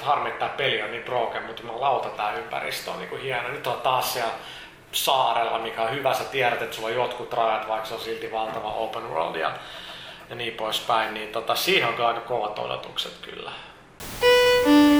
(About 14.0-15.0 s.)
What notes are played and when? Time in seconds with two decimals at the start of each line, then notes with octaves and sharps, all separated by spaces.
14.22 B4
14.65 D4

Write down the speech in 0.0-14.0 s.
Että harmi, että peli on niin broken, mutta mä lauta tää ympäristö on niin hieno. Nyt on taas siellä saarella, mikä on hyvä. Sä tiedät, että sulla on jotkut rajat, vaikka se on silti valtava open world ja, ja niin poispäin. Niin tota, siihen on kovat odotukset kyllä.